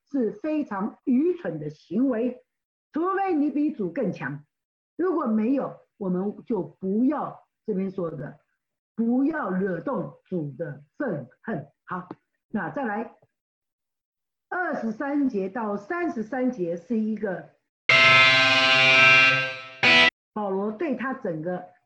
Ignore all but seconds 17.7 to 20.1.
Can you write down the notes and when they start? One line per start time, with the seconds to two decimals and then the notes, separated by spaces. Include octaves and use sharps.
17.90 C5 E5
19.84 B3 E4